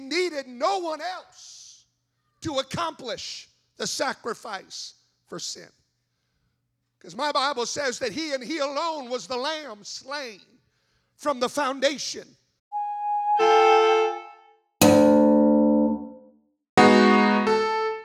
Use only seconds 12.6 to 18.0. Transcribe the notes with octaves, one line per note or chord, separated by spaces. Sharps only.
G#5
F4 A4 G5
D2
G#3 B3 D#4 F#4
A4